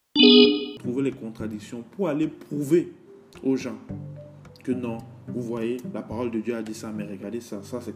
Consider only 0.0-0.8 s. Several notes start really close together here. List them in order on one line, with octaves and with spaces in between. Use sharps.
D4 B3 G#4